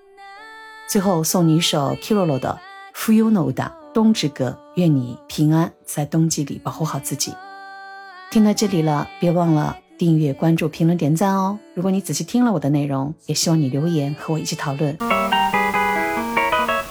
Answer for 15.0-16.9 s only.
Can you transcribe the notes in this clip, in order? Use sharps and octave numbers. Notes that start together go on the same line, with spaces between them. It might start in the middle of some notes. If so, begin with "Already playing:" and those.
Already playing: A#3
G3 C#5 E5
G3 G5 A#5
G3 G#4 B4
G3 G#4 B4
E4
A#3
E4 A#4 C#5
B4 D#5
A#3
C#5 E5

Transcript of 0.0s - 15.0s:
最后送你一首 Kirolo 的《Fuyu no Uda》冬之歌，愿你平安，在冬季里保护好自己。听到这里了，别忘了订阅、关注、评论、点赞哦。如果你仔细听了我的内容，也希望你留言和我一起讨论。